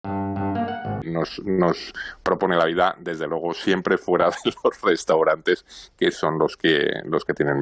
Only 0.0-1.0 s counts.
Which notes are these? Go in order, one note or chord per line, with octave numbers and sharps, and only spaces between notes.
G2
G2
A#3
F#5
G#1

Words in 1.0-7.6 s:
nos, nos propone la vida, desde luego siempre fuera de los restaurantes que son los que, los que tienen